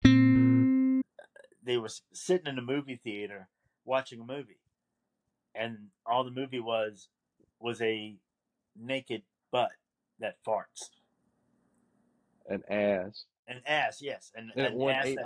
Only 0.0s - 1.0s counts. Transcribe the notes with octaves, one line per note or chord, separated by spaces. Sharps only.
A#2 C4
A#2